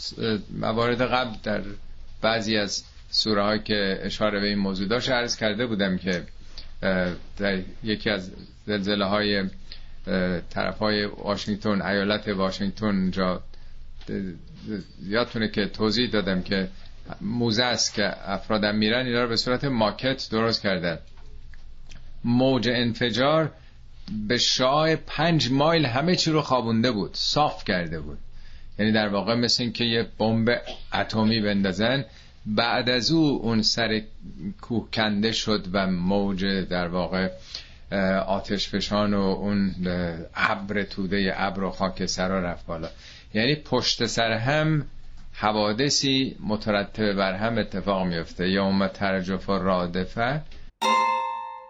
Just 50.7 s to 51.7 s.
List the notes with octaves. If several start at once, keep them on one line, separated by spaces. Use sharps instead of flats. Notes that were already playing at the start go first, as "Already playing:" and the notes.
C5 A5 A#5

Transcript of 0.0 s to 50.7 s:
موارد قبل در بعضی از سوره که اشاره به این موضوع داشت عرض کرده بودم که در یکی از زلزله های طرف های واشنگتن ایالت واشنگتن جا یادتونه که توضیح دادم که موزه است که افرادم میرن اینا رو به صورت ماکت درست کردن. موج انفجار به شای پنج مایل همه چی رو خوابونده بود صاف کرده بود. یعنی در واقع مثل این که یه بمب اتمی بندازن بعد از او اون سر کوه کنده شد و موج در واقع آتش فشان و اون ابر توده ابر و خاک سرا رفت بالا. یعنی پشت سر هم حوادثی مترتب بر هم اتفاق میفته یا اومد ترجف و رادفه